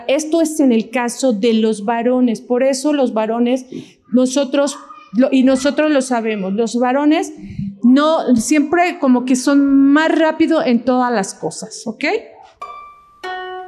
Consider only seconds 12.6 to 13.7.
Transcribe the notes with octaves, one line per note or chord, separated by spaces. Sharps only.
D6
F#4